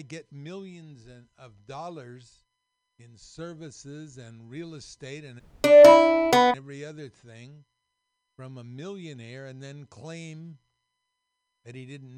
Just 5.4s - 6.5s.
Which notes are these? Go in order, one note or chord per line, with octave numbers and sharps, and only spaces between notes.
D4
E4
B3